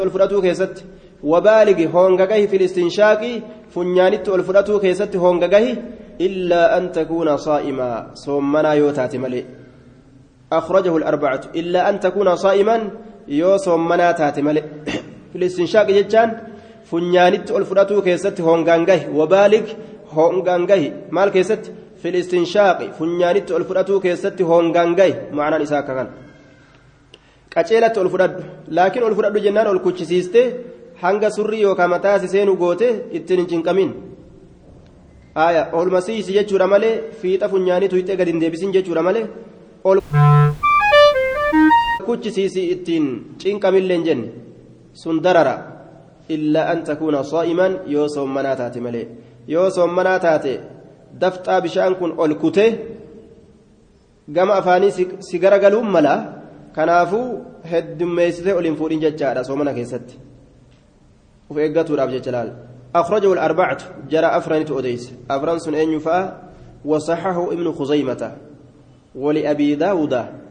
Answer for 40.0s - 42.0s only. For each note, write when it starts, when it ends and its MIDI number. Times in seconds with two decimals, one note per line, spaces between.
40.12 40.46 50
40.63 40.77 86
40.80 40.90 80
40.92 41.08 74
41.14 41.33 72
41.35 41.47 74
41.52 41.65 63
41.69 41.94 82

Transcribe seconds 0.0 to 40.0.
ol fudhatuu keessatti wabaalig hoongagahi fil istinshaaqi funyaanitti ol fudhatuu keessatti hoongagahi illaa an takuuna saa'imaa soommanaa yoo taate malee أخرجه الأربعة إلا أن تكون صائما يو صومنا تاتي ملئ في الاستنشاق جتان funyaanitti ol fudhatuu keessatti hongaan gahi wabaalig hongaan gahi maal keessatti filistinshaaqi funyaanitti ol fudhatuu keessatti hongaan gahi ma'anaan isaa akka kana qaceelatti ol fudhadhu laakiin ol fudhadhu jennaan ol kuchisiiste hanga surrii yookaan mataasi seenu goote ittiin hin cinqamin aya ol masiisi jechuudha malee fiixa funyaaniitu hixee gadi hin deebisin jechuudha malee ol